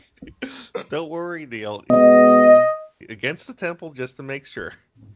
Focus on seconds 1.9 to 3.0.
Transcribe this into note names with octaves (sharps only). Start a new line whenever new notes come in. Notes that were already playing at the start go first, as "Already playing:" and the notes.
Already playing: B2 G#3 B3 D#5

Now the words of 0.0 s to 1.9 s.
Don't worry, Neil.